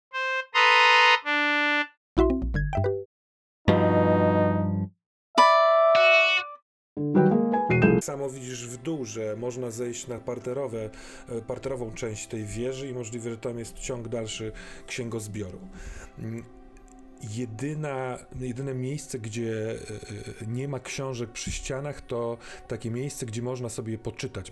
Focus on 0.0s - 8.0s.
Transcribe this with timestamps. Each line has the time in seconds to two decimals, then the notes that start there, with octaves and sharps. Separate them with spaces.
0.13 C5
0.54 A4 B4 A#5 C6 D#6
1.25 D4
2.17 A#1 E4 F#4 E5 C6
2.30 C4
2.42 A#1
2.54 G1 D3 G#6
2.73 G2 E5 G5
2.84 G4 B4
3.68 G2 B2 F3 D#4
5.38 D5 E5 B5
5.96 F#4
6.97 D3
7.14 D#3 F#3 G3 F#4 B4 G5
7.31 G#3 A#3 G#4
7.52 B4 G#5
7.69 E1 F#4 C7 D#7
7.82 C2 F3 A3 G#4 G6 E7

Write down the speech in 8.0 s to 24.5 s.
samo widzisz w dół, że można zejść na parterowe, e, parterową część tej wieży i możliwe, że tam jest ciąg dalszy księgozbioru. Jedyna, jedyne miejsce, gdzie e, e, nie ma książek przy ścianach, to takie miejsce, gdzie można sobie poczytać,